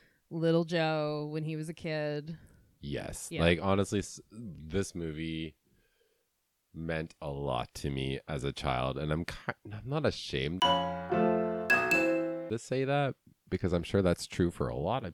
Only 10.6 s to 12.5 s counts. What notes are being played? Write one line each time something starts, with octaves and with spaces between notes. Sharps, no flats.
F2 C#4 B5
F2 F3 A3
B1 F#4 D#6 G#6 E7
E3 C4 E7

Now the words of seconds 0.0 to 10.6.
Little Joe when he was a kid. Yes. Yeah. Like honestly, this movie meant a lot to me as a child, and I'm ki- I'm not ashamed